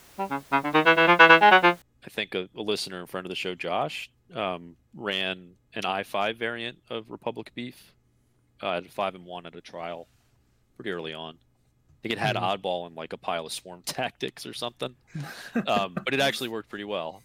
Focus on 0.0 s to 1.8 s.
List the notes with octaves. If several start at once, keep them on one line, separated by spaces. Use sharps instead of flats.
G3
C#3
C#3
D3
D#3
E3
E3
F3
E3
E3
G#3
F#3
F3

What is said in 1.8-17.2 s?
I think a, a listener in front of the show, Josh, um, ran an i5 variant of Republic Beef uh, at five and one at a trial pretty early on. I think it had Mhm. oddball and like a pile of swarm tactics or something, um, but it actually worked pretty well.